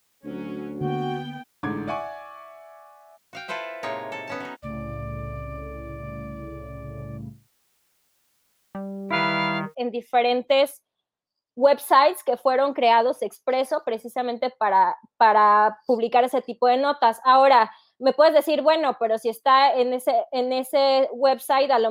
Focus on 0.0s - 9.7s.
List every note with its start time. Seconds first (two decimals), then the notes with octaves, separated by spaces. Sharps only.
0.24 D2 F#3 C#4
0.81 D3 A#3 B3 F#4 G5
1.63 A1 G#2 D3 D6 G#6
1.87 D5 E5 F#5 G#5 C#6 D6
3.33 F#4 F5 G5
3.48 E4 F4 A4 B4 C5 E5
3.83 A2 C3 G#3 A#3 D#4 C#5
4.12 A4
4.27 B3 C#4 A5
4.40 F#3 D#4
4.62 C2 A2 C#3 D5
8.75 G3
9.11 D#3 E4 B4 F5